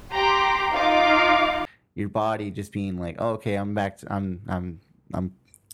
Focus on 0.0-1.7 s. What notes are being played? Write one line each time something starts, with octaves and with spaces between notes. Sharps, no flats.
G4 G5 A#5 C6 D6
D#4 F4 F5 D6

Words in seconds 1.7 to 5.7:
your body just being like, oh, okay, I'm back. To, I'm I'm I'm